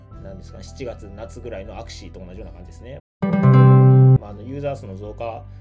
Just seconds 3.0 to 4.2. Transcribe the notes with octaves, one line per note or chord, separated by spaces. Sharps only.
G3
G3
C3
C4